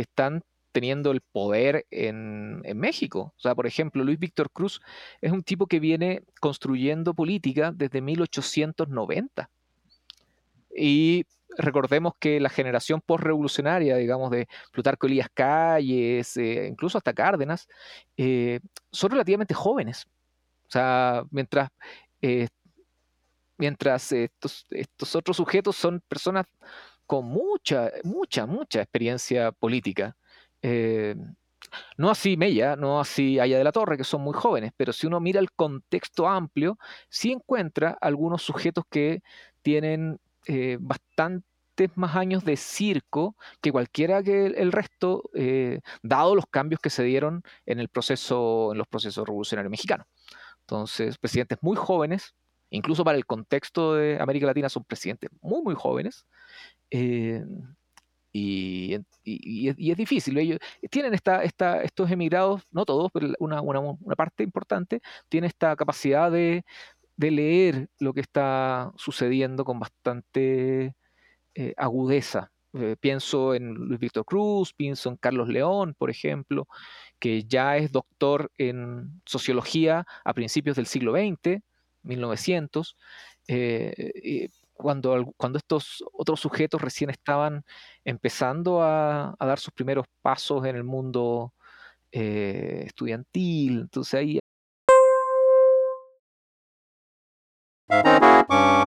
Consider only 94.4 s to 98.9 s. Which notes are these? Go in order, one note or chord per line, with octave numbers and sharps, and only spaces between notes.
C5
G#2 E5 F5
D#3 C4 C#4 D#4 A#5
A#3 C#4 E4 F#4 G#4
G2 C#4 C#6 D6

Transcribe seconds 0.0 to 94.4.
están teniendo el poder en, México. O sea, por ejemplo, Luis Víctor Cruz es un tipo que viene construyendo política desde 1890. Y recordemos que la generación postrevolucionaria, digamos, de Plutarco Elías Calles, eh, incluso hasta Cárdenas, eh, son relativamente jóvenes. O sea, mientras, eh, mientras estos, estos otros sujetos son personas con mucha, mucha, mucha experiencia política. Eh, no así Mella, no así Aya de la Torre, que son muy jóvenes, pero si uno mira el contexto amplio, sí encuentra algunos sujetos que tienen eh, bastantes más años de circo que cualquiera que el, resto, eh, dado los cambios que se dieron en el proceso, en los procesos revolucionarios mexicanos. Entonces, presidentes muy jóvenes, incluso para el contexto de América Latina, son presidentes muy, muy jóvenes. Y, es difícil. Tienen esta, esta, estos emigrados, no todos, pero una, parte importante, tiene esta capacidad de, leer lo que está sucediendo con bastante eh, agudeza. Eh, pienso en Luis Víctor Cruz, pienso en Carlos León, por ejemplo, que ya es doctor en sociología a principios del siglo XX, 1900 cuando, cuando estos otros sujetos recién estaban empezando a, dar sus primeros pasos en el mundo eh, estudiantil. Entonces hay,